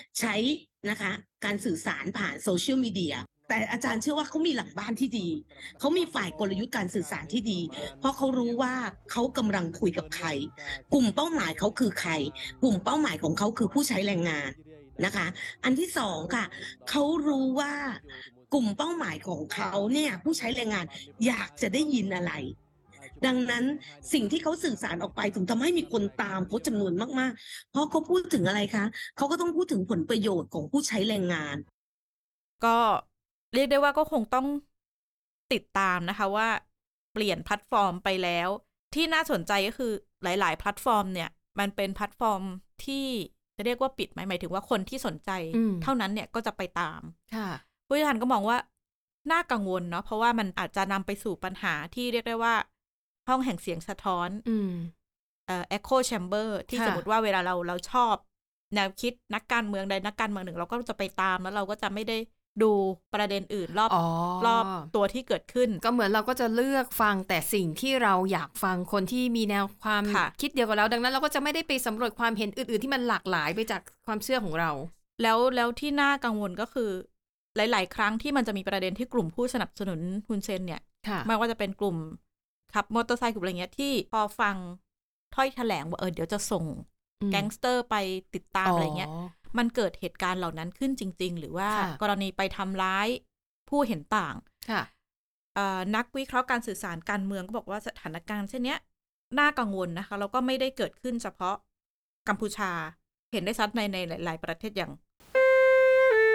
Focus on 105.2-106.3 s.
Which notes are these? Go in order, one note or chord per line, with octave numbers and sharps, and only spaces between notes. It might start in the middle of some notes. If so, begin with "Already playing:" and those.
C5
A4